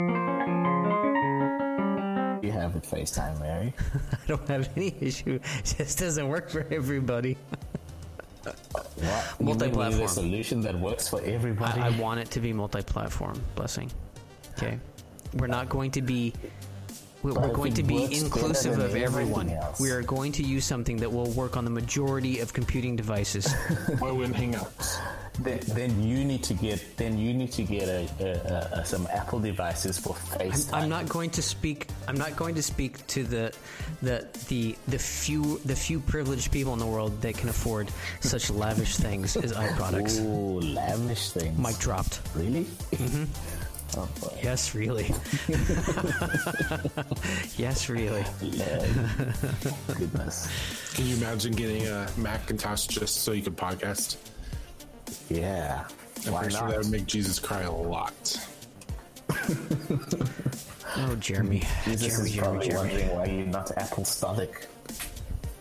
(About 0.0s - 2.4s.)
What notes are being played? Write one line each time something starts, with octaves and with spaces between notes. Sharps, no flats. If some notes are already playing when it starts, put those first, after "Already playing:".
Already playing: F3
A#3
C5
C#4
G#5
F3
C#3 C6
G#3
C6
C#4
A#5
C#3
C#4
C#4
G3
G3
C4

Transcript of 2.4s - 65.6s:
you have with FaceTime, Mary? I don't have any issue. It just doesn't work for everybody. What? Multi-platform. a solution that works for everybody. I, I want it to be multi-platform. Blessing. Okay, we're not going to be we're, going to be inclusive of everyone. We are going to use something that will work on the majority of computing devices. Why wouldn't Hangouts? Then, then you need to get then you need to get a, a, a, some Apple devices for FaceTime. I'm, I'm, not going to speak. I'm not going to speak to the the the the few the few privileged people in the world that can afford such lavish things as iProducts. Oh, lavish things! Mic dropped. Really? Mm-hmm. Oh, yes, really. yes, really. Goodness. Can you imagine getting a Macintosh just so you could podcast? Yeah. I'm Why pretty not? sure that would make Jesus cry a lot. oh, Jeremy. Jesus Jeremy, is Jeremy, probably Jeremy. wondering why you're not Apple Stonic.